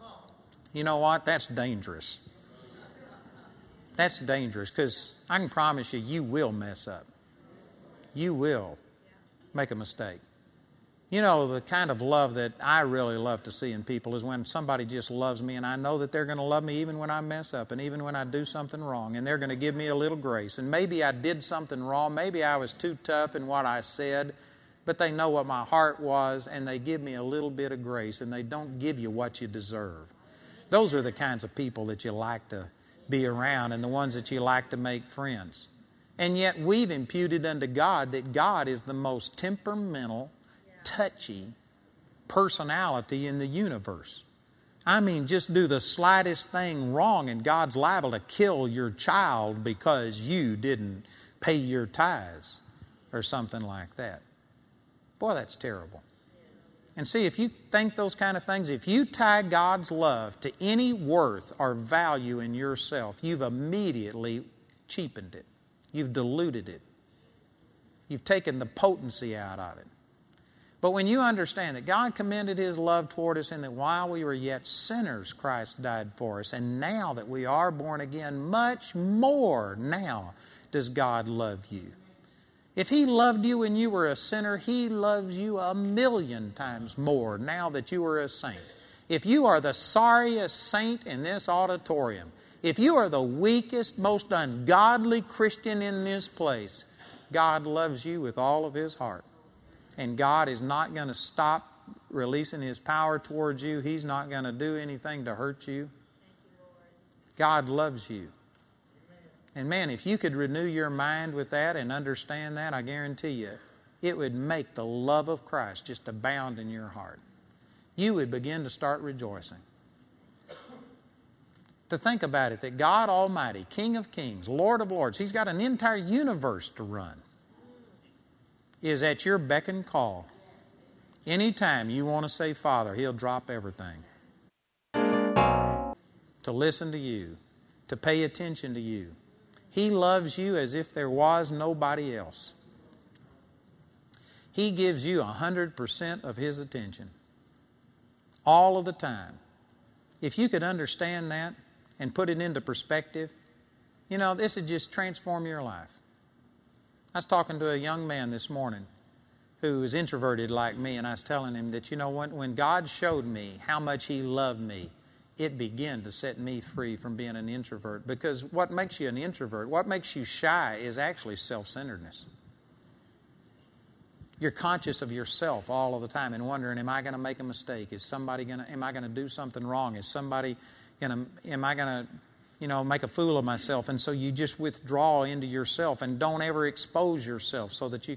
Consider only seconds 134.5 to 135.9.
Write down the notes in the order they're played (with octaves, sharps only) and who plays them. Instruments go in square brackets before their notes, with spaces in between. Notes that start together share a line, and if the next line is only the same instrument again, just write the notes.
[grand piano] G#3 A#3 D4
[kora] D5
[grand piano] B1 [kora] A#3 C4 C#4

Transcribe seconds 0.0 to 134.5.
you know what? That's dangerous. That's dangerous because I can promise you, you will mess up. You will make a mistake. You know, the kind of love that I really love to see in people is when somebody just loves me and I know that they're going to love me even when I mess up and even when I do something wrong and they're going to give me a little grace. And maybe I did something wrong. Maybe I was too tough in what I said, but they know what my heart was and they give me a little bit of grace and they don't give you what you deserve. Those are the kinds of people that you like to be around and the ones that you like to make friends. And yet we've imputed unto God that God is the most temperamental, touchy personality in the universe. I mean, just do the slightest thing wrong and God's liable to kill your child because you didn't pay your tithes or something like that. Boy, that's terrible. And see, if you think those kind of things, if you tie God's love to any worth or value in yourself, you've immediately cheapened it. You've diluted it. You've taken the potency out of it. But when you understand that God commended His love toward us and that while we were yet sinners, Christ died for us, and now that we are born again, much more now does God love you. If He loved you when you were a sinner, He loves you a million times more now that you are a saint. If you are the sorriest saint in this auditorium, if you are the weakest, most ungodly Christian in this place, God loves you with all of His heart. And God is not going to stop releasing His power towards you. He's not going to do anything to hurt you. God loves you. And man, if you could renew your mind with that and understand that, I guarantee you, it would make the love of Christ just abound in your heart. You would begin to start rejoicing. To think about it, that God Almighty, King of Kings, Lord of Lords, He's got an entire universe to run, is at your beck and call. Anytime you want to say Father, He'll drop everything